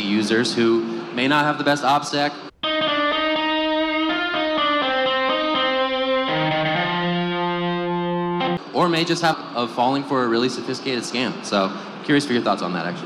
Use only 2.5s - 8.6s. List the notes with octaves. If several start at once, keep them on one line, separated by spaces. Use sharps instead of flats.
D#4
D#4
D4
D#4
D#4
F4
D#4
D4
C4
C4
D#4
C4
D#3
D#3
D#3
F3
C4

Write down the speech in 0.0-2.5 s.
users who may not have the best OPSEC